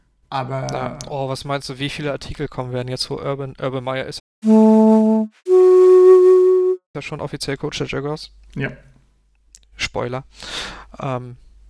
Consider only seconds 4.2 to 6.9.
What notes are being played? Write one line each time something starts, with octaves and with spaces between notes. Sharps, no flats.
A3
F#4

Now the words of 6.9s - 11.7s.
ja schon offiziell Coach der Jaguars? ja, Spoiler. Ähm,